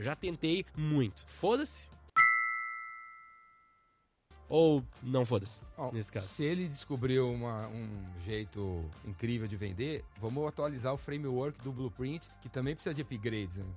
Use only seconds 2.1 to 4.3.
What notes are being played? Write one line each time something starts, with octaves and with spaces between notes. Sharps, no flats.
E6 B6 C7